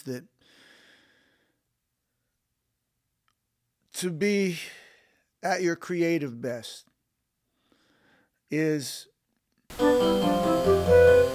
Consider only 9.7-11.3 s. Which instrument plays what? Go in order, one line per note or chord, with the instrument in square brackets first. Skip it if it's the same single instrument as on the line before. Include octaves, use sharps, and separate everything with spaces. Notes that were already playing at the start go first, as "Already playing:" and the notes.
[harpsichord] B3 [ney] D4
[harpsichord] G3 [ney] E4
[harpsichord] F3 [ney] D4
[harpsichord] C3 [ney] E4
[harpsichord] F2 [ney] G4
[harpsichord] F2 [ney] B4
[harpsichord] C3